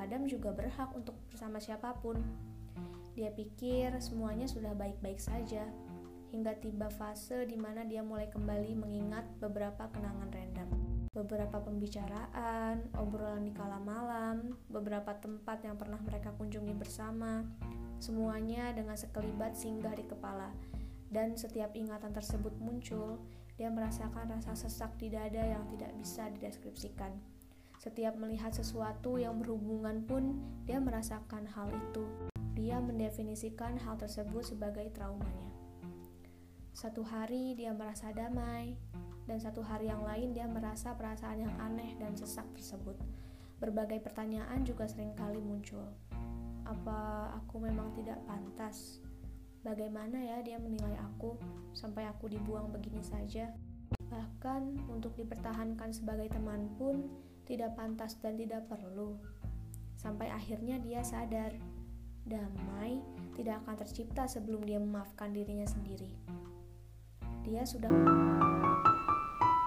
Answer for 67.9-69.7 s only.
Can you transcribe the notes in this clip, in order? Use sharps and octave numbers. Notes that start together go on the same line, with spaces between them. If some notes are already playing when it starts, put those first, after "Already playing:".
Already playing: F#2 E3
E6
D6
C#6
E6
D6
B5